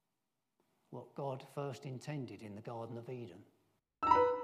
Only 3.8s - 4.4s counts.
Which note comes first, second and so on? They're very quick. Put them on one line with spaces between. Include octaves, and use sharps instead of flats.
E6 A#5 B5 B4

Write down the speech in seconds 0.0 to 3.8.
What God first intended in the Garden of Eden